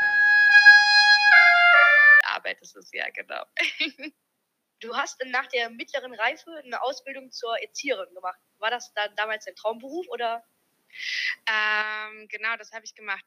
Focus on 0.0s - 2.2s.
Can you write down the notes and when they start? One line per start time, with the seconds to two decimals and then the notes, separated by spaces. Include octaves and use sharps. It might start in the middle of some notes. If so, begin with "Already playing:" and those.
Already playing: G#5
0.50 G#5
1.32 F5
1.74 D5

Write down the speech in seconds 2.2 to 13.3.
Arbeit es ist. Ja, genau. du hast nach der mittleren Reife eine Ausbildung zur Erzieherin gemacht. War das dann damals dein Traumberuf oder? Ähm, genau, das habe ich gemacht.